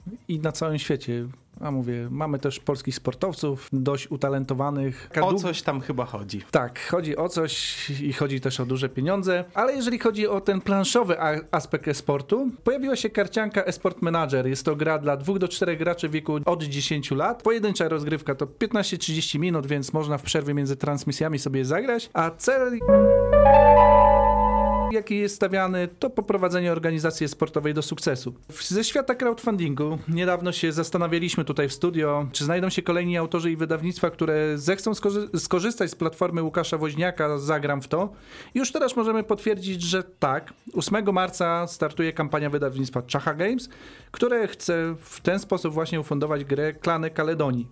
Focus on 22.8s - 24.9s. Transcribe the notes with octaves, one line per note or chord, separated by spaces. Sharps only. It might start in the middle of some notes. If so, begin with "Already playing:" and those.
Already playing: G#1 B4
G#3 C#5
G#1 D5
G#5
A5
B5